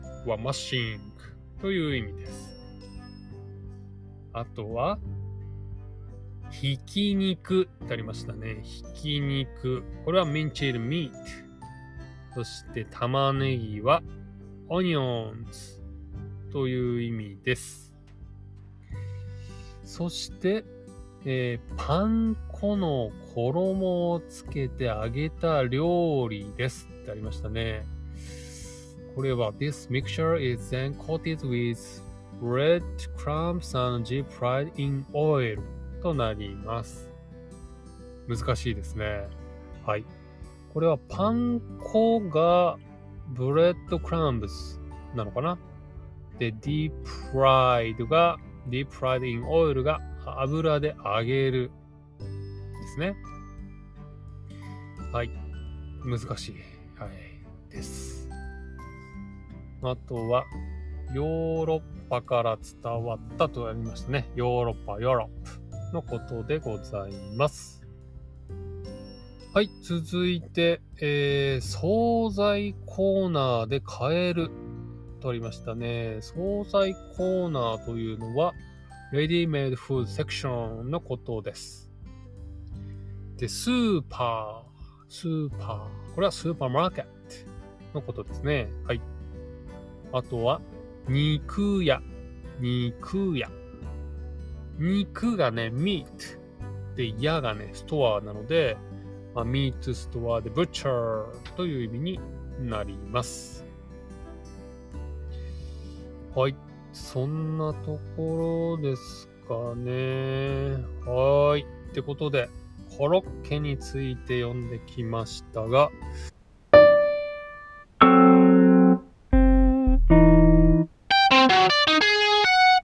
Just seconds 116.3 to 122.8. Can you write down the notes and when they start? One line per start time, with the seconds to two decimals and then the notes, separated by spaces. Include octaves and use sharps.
116.74 D5
118.01 F#3 C4 A4 C#6 E6
119.33 F#1 C4
119.87 D#1
120.10 E3 D#4
121.11 G5
121.31 C4
121.50 F#3
121.70 D5
121.88 D#4
122.02 G#4
122.44 F#5